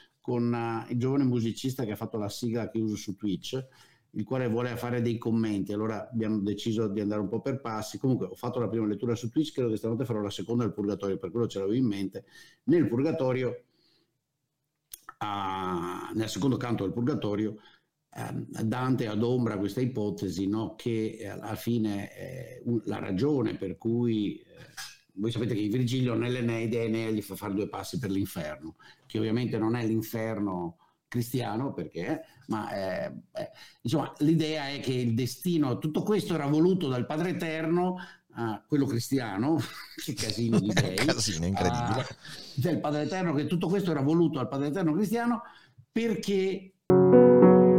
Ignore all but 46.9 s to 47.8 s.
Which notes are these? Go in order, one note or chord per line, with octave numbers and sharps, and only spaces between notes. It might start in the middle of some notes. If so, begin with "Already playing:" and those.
Already playing: C#3 F#3
B3
F#3